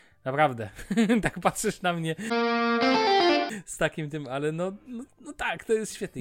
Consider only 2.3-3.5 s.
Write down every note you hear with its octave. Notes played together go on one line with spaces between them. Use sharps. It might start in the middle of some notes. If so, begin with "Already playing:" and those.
Already playing: A#3
C4
A4
G4
F4
D4